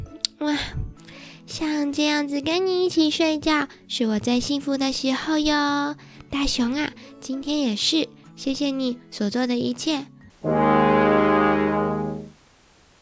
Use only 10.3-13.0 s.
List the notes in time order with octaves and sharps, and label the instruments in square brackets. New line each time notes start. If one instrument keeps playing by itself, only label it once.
[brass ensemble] D#2 G#3